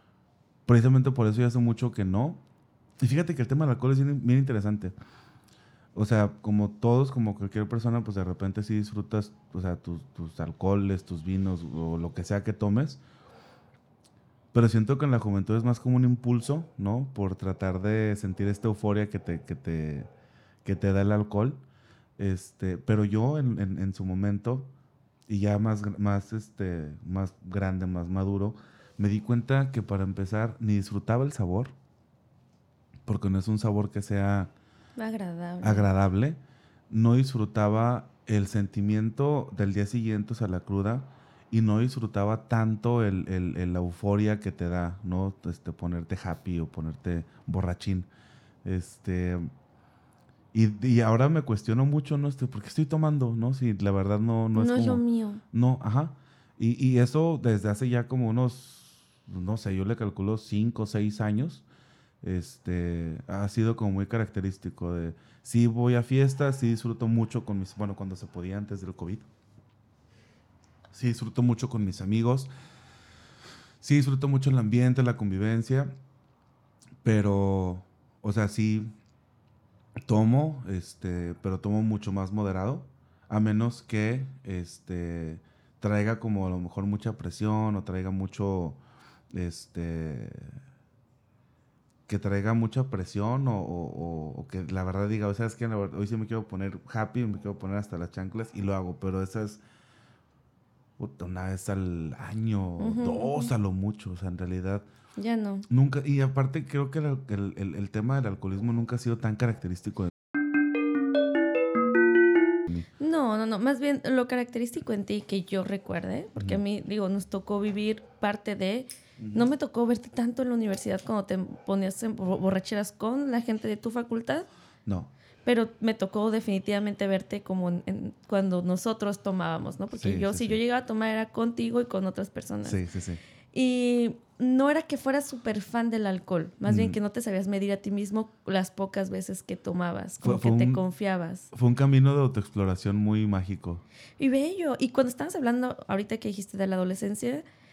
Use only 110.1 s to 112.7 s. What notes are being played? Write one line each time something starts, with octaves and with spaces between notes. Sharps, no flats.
D4
D4
A#4
C#4
D5
E4
B4
A#3
F4
F4
E4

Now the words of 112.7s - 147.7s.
mí. No, no, no. Más bien lo característico en ti que yo recuerde, porque a mí, digo, nos tocó vivir parte de... No me tocó verte tanto en la universidad cuando te ponías en borracheras con la gente de tu facultad. No. Pero me tocó definitivamente verte como en, cuando nosotros tomábamos, ¿no? Porque yo, si yo llegaba a tomar, era contigo y con otras personas. Sí, sí, sí. Y no era que fueras súper fan del alcohol, más bien mm. que no te sabías medir a ti mismo las pocas veces que tomabas, como que te confiabas. Fue un camino de autoexploración muy mágico. Y bello. Y cuando estabas hablando, ahorita que dijiste de la adolescencia